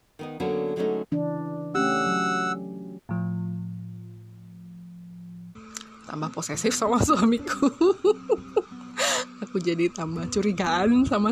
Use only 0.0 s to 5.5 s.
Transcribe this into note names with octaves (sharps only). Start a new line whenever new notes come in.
D#3 B3 D#4
D3 F#3 A#3 B3 C#4 D4
D3 F#3 G#3 A3 C#4 D#4
C#3 E3 D4
A3 C#4 G4 F#5 E6
F#3
A2 F3